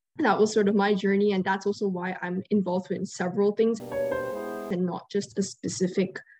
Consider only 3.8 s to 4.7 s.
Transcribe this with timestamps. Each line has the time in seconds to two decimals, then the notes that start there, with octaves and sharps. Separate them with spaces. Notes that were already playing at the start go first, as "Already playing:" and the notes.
Already playing: B2 G3 A#3 D4 G4
3.92 C#5
4.11 C5
4.31 G#3 B3 E4 G#4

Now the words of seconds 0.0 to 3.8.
that was sort of my journey and that's also why i'm involved in several things